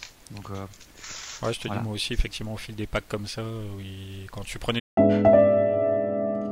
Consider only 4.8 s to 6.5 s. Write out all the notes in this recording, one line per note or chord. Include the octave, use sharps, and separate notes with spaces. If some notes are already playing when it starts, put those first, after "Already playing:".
G#2 G#3 B3 D4 E5
E5
D5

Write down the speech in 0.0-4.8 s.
Donc, Ouais, je te Voilà. dis moi aussi, effectivement, au fil des packs comme ça, où il- quand tu prenais